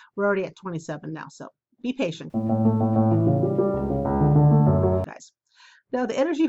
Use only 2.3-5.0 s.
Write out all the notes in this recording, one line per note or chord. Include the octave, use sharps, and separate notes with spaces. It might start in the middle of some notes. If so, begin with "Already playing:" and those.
A2
A2
A3
A2
A2
E3
C#3
G3
G3
C#2
C#3
C#2
D3
D3
A3
F#2
F#3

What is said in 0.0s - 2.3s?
We're already at 27 now. So be patient,